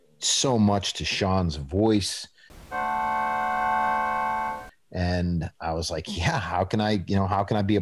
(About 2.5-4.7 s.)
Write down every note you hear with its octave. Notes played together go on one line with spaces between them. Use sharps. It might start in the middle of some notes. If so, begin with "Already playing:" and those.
A3 D4 C5 F#5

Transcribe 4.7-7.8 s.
And I was like, yeah, how can I, you know, how can I be a